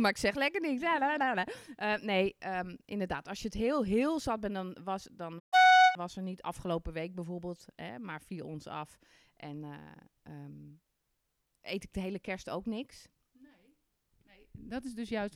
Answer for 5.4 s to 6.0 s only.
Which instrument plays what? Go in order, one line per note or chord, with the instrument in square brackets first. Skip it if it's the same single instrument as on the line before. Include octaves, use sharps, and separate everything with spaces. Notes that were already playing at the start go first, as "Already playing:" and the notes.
[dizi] F#5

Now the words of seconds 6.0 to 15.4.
was er niet afgelopen week bijvoorbeeld, hè, maar viel ons af. En eh, ehm, eet ik de hele kerst ook niks. Dat is dus juist